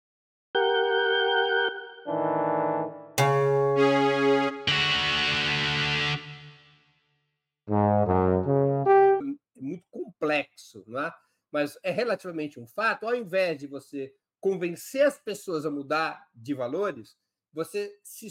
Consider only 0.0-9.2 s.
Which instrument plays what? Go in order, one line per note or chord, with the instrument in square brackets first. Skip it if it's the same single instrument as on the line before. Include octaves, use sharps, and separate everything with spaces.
[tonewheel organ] G4 A#4 F#5 G6
[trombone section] A2 D#3 E3 D4
[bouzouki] C#3
[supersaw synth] C#4 G#4
[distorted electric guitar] D3 F#4
[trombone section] G#2
F#2
C#3
G4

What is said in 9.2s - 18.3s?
é muito complexo, não é? mas é relativamente um fato, ao invés de você convencer as pessoas a mudar de valores, você se